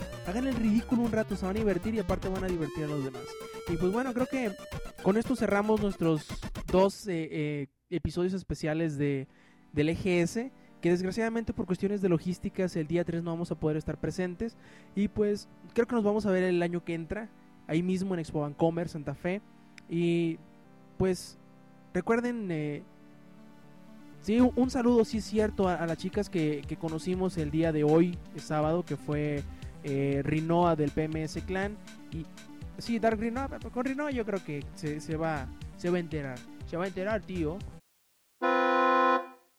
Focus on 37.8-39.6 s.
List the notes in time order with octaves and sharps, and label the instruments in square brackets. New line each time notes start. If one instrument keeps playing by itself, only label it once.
[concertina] C4 F4 B4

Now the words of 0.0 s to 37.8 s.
hagan el ridículo un rato, se van a divertir y aparte van a divertir a los demás. Y pues bueno, creo que con esto cerramos nuestros dos eh, eh, episodios especiales de, del EGS, que desgraciadamente por cuestiones de logísticas el día 3 no vamos a poder estar presentes. Y pues creo que nos vamos a ver el año que entra, ahí mismo en Expo Vancomer, Santa Fe, y pues Recuerden, eh, sí, un, saludo, sí es cierto, a, las chicas que, conocimos el día de hoy, sábado, que fue eh, Rinoa del PMS Clan. Y sí, Dark Rinoa, con Rinoa yo creo que se, se, va, se va a enterar, se va a enterar, tío.